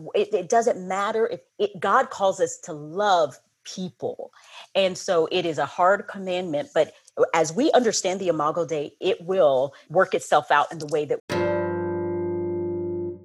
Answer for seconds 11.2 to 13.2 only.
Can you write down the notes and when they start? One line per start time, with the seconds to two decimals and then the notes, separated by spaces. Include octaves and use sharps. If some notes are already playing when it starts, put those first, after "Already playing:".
11.30 G2 F3